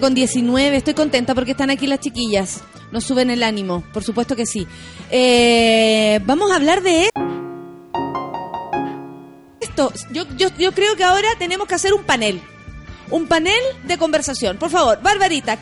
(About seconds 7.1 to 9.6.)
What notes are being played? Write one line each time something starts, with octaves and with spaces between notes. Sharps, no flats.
C#3 F3 G#5
C#3 F3 A#5
C6
A#5
A#5
C#3 F3 G#5